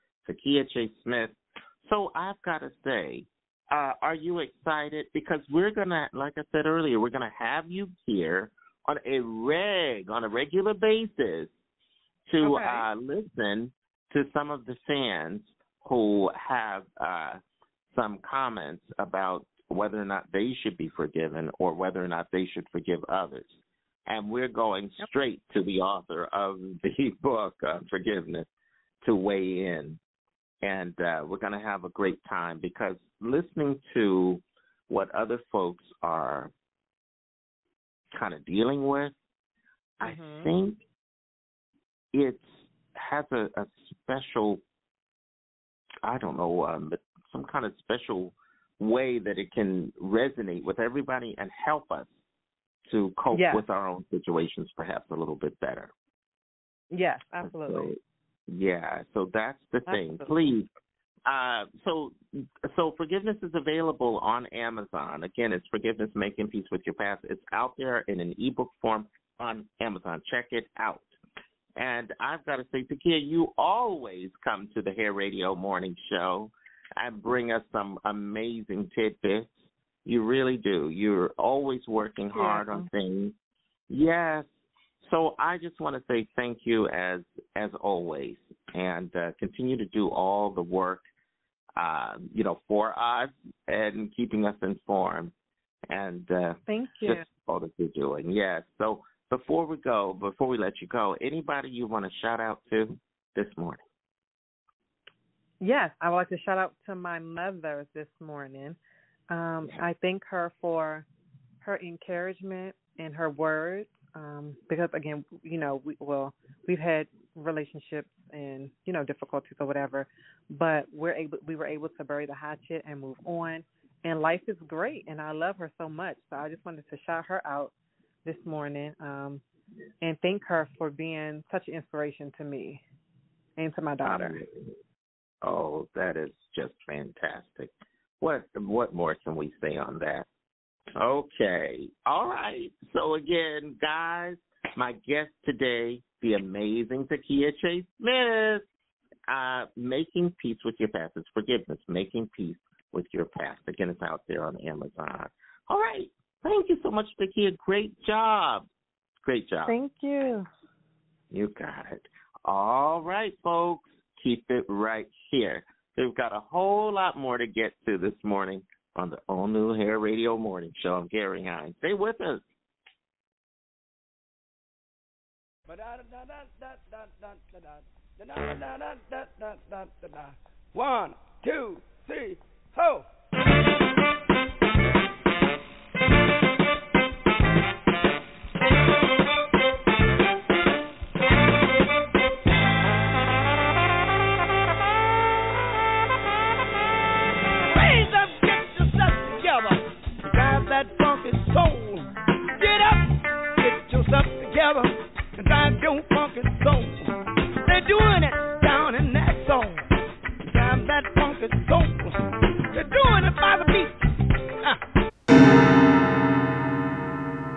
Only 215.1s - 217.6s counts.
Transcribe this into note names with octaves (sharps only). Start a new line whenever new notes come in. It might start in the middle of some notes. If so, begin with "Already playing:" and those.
C2 F#2 D3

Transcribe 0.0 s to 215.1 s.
Takia Chase Smith. So I've gotta say, uh, are you excited? Because we're gonna, like I said earlier, we're gonna have you here on a reg, on a regular basis, to Okay. uh, listen to some of the fans who have uh, some comments about whether or not they should be forgiven or whether or not they should forgive others. And we're going straight to the author of the book, uh, Forgiveness, to weigh in. And uh, we're going to have a great time because listening to what other folks are kind of dealing with, I think it has a, a special, I don't know, um, but some kind of special way that it can resonate with everybody and help us to cope Yes. with our own situations perhaps a little bit better. Yes, absolutely. So, yeah, so that's the thing. Absolutely. Please. Uh, so, so forgiveness is available on Amazon. Again, it's Forgiveness Making Peace with Your Past. It's out there in an ebook form on Amazon. Check it out. And I've got to say, Takia, you always come to the Hair Radio Morning Show and bring us some amazing tidbits. You really do. You're always working hard on things. Yes. So I just want to say thank you as as always, and uh, continue to do all the work, uh, you know, for us and keeping us informed. And uh, Thank you. just all that you're doing. Yes. So before we go, before we let you go, anybody you want to shout out to this morning? Yes, I would like to shout out to my mother this morning. Um, I thank her for her encouragement and her words um, because, again, you know, we, well, we've had relationships and you know difficulties or whatever, but we're able we were able to bury the hatchet and move on. And life is great, and I love her so much. So I just wanted to shout her out this morning um, and thank her for being such an inspiration to me and to my daughter. Oh, that is just fantastic. What what more can we say on that? Okay. All right. So again, guys, my guest today, the amazing Takia Chase Smith, uh, making peace with your past. It's forgiveness, making peace with your past. Again, it's out there on Amazon. All right. Thank you so much, Takia. Great job. Great job. Thank you. You got it. All right, folks. Keep it right here. We've got a whole lot more to get to this morning on the All New Hair Radio Morning Show. I'm Carrie Hines. Stay with us. One, two, three, ho! They're doing it down in zone. Drive that funky soul. They're doing it by the. Ah,